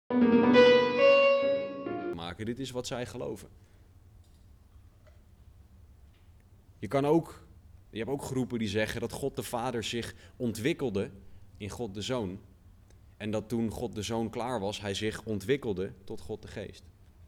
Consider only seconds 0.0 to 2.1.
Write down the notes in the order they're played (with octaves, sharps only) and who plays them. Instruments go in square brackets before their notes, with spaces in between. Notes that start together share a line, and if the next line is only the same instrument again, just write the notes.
[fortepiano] B3
A#3
A#3
B3
[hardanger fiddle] B4
C#5
[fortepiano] C#4
F4